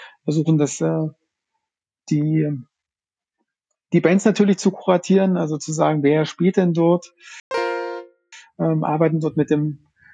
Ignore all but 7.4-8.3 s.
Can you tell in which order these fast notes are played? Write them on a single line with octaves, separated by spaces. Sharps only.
C5 A#4 F4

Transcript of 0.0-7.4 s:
versuchen das äh, die die Bands natürlich zu kuratieren, also zu sagen, wer spielt denn dort,